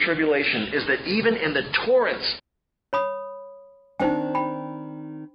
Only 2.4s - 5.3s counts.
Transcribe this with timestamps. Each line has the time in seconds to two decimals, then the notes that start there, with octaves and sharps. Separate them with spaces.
2.93 C#5 B5 D#6
4.00 D#3 C4 D4 D#4 C5 G5
4.35 G5 B5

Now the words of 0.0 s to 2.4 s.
tribulation is that even in the torrents